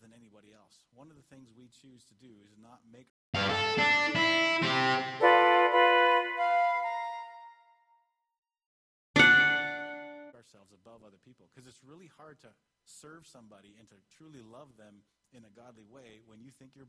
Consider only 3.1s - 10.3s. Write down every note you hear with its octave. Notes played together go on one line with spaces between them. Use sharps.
G2 F5
A4
D4
E4
C4 G4
F4 A4 B4 D5
F4 B4
F5 B5
A#5
D4 F#5